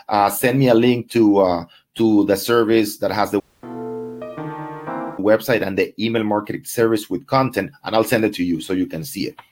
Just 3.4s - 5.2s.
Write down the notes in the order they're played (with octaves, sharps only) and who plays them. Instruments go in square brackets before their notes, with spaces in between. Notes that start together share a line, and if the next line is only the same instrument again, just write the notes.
[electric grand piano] B2 [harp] E4 F4 A4
[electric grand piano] D#5 [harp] D6
[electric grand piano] D3 D#3 [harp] D5 A5
[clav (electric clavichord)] E3 A#3 C4 [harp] A#5 D6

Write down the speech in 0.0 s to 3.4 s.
uh, send me a link to uh, to the service that has the